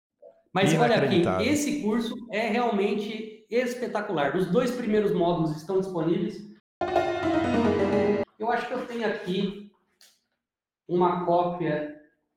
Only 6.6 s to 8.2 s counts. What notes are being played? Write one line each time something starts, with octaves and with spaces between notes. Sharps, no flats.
F4
F#4
F4
E4
D#4
B3
A#3
G#3
G3
G#3
G#3